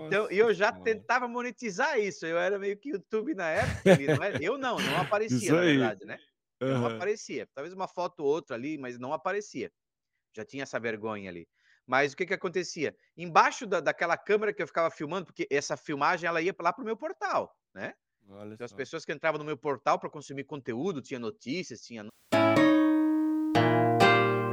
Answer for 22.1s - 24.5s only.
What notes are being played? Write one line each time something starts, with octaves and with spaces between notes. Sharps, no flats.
A2 C#4 E4
D#4 C#5
A#2 E3
G3 F4 G4 C5